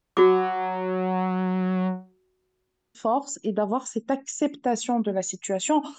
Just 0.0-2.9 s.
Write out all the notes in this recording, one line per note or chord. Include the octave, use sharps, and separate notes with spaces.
F#3 F#4 D6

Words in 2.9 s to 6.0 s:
force et d'avoir cette acceptation de la situation.